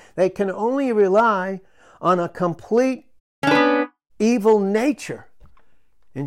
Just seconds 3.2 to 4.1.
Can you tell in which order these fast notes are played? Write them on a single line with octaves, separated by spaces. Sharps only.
C#4 D4 B4 B3